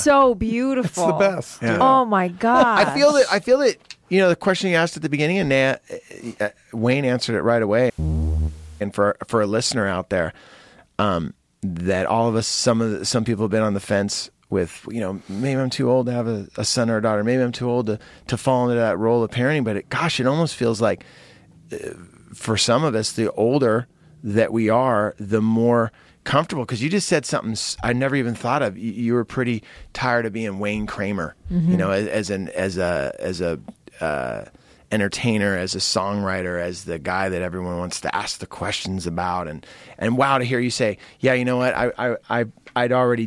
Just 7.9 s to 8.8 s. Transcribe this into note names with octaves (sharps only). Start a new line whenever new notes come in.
D#2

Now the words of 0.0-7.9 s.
so beautiful. It's the best. Yeah. Oh my god! I feel that. I feel that. You know, the question you asked at the beginning, and Na- uh, Wayne answered it right away.